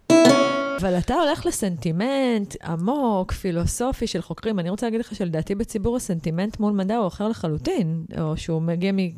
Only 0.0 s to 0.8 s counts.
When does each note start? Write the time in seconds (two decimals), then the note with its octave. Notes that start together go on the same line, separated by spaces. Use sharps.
0.10 E4
0.25 B3
0.29 C#4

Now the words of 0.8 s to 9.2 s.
אבל אתה הולך לסנטימנט עמוק, פילוסופי של חוקרים. אני רוצה להגיד לך שלדעתי בציבור הסנטימנט מול מדע הוא אחר לחלוטין, או שהוא מגיע